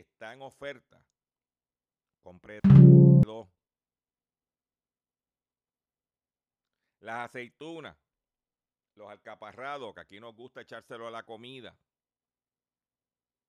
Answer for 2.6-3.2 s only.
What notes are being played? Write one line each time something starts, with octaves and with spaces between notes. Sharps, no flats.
G3
C#3
F3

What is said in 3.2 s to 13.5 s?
dos. Las aceitunas, los alcaparrados, que aquí nos gusta echárselo a la comida.